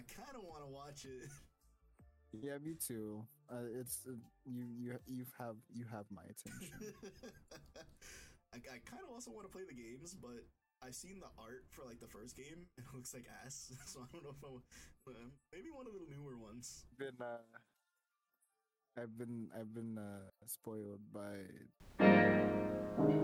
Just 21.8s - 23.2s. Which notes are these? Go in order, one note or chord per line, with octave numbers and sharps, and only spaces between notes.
G#2 F3 G3 G#3 A#3 C4 D#4
C2 C3 D#3 G#3 D4